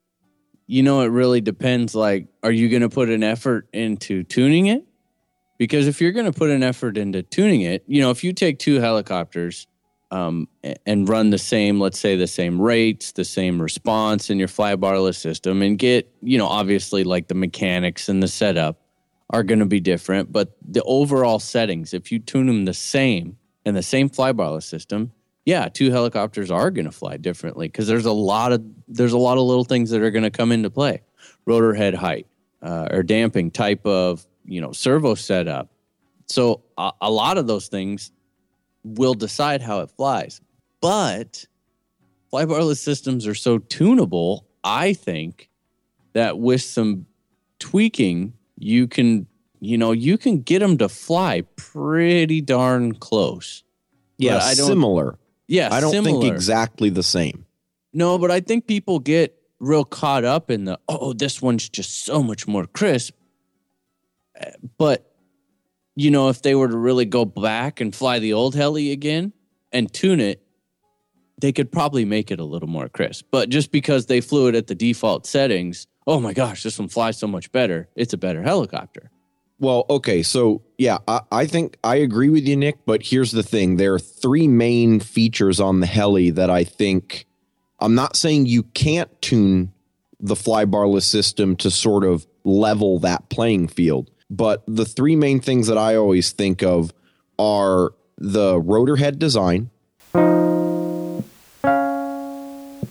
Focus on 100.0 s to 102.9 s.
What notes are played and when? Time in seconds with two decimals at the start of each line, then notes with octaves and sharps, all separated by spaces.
100.15 F3 D#4
101.64 C#4 F5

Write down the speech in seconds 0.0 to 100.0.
you know, it really depends. Like, are you going to put an effort into tuning it? Because if you're going to put an effort into tuning it, you know, if you take two helicopters um, and run the same, let's say the same rates, the same response in your flybarless system, and get, you know, obviously like the mechanics and the setup are going to be different, but the overall settings, if you tune them the same in the same flybarless system, yeah, two helicopters are going to fly differently because there's a lot of there's a lot of little things that are going to come into play. Rotor head height uh, or damping type of you know servo setup. So a, a lot of those things will decide how it flies. But flybarless systems are so tunable, I think that with some tweaking, you can you know you can get them to fly pretty darn close. yeah, I don't- similar. Yeah, I don't similar. think exactly the same. No, but I think people get real caught up in the oh, this one's just so much more crisp. Uh, But you know, if they were to really go back and fly the old heli again and tune it, they could probably make it a little more crisp. But just because they flew it at the default settings, oh my gosh, this one flies so much better. It's a better helicopter. Well, okay, so yeah, I, I think I agree with you, Nick. But here's the thing: there are three main features on the heli that I think. I'm not saying you can't tune the flybarless system to sort of level that playing field, but the three main things that I always think of are the rotor head design,